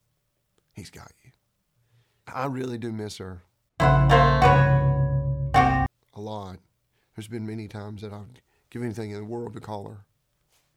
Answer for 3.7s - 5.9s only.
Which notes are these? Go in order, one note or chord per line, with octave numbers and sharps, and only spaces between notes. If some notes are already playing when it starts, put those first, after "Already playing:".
A#1 C#3 C#4 E4 C5 F#5
A3 A#3 C5
C2 G2 C#3 F#4 B4 C#5
G1 C2 C4 F#4 G4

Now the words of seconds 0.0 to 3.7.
He's got you. I really do miss her